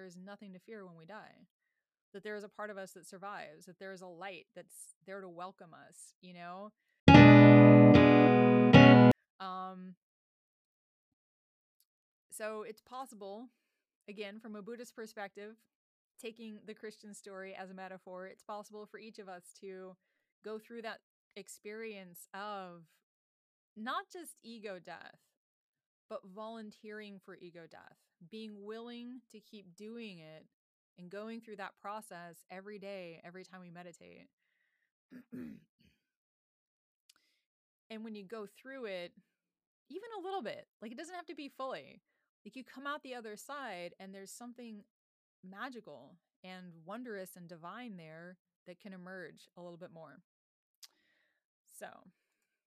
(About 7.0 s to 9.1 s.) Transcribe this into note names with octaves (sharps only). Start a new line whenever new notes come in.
C#4
B2 G#3 B3 D4
B2 G#3 B3
B2 G#3 B3 C#4